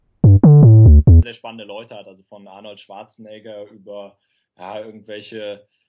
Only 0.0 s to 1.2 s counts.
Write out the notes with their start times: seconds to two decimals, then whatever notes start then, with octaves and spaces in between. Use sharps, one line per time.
0.24 G2
0.44 D3
0.63 A2
0.86 D2
1.07 E2